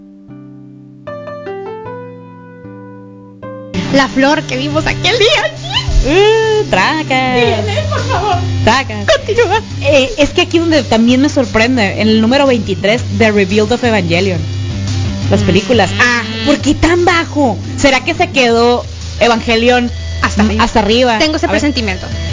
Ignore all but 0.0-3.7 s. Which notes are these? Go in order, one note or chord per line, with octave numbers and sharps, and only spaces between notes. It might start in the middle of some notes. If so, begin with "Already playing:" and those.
Already playing: G3 D4
C3 G3 D4
A2 F3 C4 D5
D5
G4
A4
A2 F3 C4 B4
A2 G3 D4
A2 G3 D4 C5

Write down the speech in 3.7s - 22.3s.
La flor que vimos aquel día. Uh, traca. por favor. Traca. Continúa. Eh, es que aquí donde también me sorprende, en el número 23, The Rebuild of Evangelion. Las películas. Ah, ¿por qué tan bajo? ¿Será que se quedó Evangelion Hasta arriba. hasta arriba? Tengo ese A presentimiento.